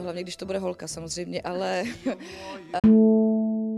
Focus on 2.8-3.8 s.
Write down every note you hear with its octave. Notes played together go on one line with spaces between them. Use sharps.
A3